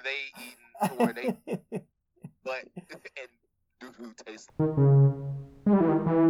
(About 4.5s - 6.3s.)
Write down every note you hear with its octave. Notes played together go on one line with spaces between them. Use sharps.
D#3
C#3
G#3
G3
E3
D#3
E3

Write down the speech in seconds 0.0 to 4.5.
they eating where they but and doo doo tastes